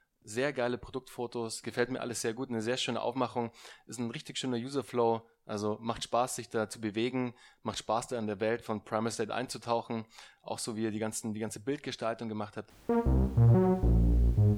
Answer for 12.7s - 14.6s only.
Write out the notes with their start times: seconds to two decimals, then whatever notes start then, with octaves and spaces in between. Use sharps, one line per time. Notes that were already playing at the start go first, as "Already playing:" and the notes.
12.89 A#3
13.06 C2
13.37 A#2
13.54 F#3
13.83 A#1
14.37 G#2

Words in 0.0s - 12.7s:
Sehr geile Produktfotos. Gefällt mir alles sehr gut. Eine sehr schöne Aufmachung. Ist ein richtig schöner Userflow. Also macht Spaß, sich da zu bewegen. Macht Spaß, da in der Welt von Primer State einzutauchen. Auch so, wie ihr die, ganzen, die ganze Bildgestaltung gemacht habt.